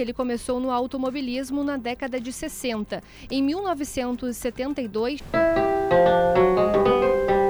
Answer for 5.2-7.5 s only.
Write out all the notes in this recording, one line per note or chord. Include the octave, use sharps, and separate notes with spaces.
E4
G4
F3
D4
F#3
G#3
G2
B3
C5
G3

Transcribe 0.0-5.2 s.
ele começou no automobilismo na década de 60. Em 1972,